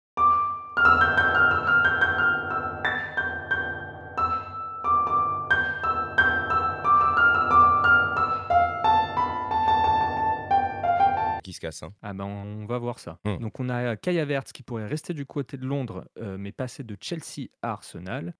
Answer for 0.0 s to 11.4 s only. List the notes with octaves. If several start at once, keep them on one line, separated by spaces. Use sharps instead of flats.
D6
F6
E6
G6
G6
F6
E6
F6
G6
G6
F6
E6
A6
G6
G6
E6
D6
D6
G6
E6
G6
E6
D6
E6
F6
E6
D6
F6
E6
F5
A5
B5
A5
A5
A5
A5
A5
G5
F5
G5
A5